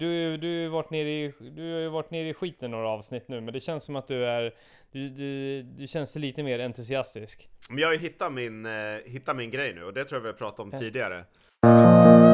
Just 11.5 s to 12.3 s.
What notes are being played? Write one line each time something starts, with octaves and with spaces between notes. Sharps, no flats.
A#2 D#5
F3
A#2